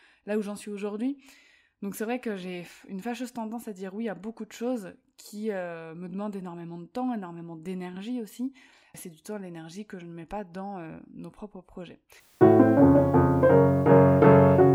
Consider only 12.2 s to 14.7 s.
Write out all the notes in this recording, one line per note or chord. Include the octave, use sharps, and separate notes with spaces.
A2 F#4
C4
F2 C#3 C#4
C#4
F2 C#3
C5
F#2 C#3 A#4
F#2 C#3 A#4
F#2 C#3 A4
C#3 F#4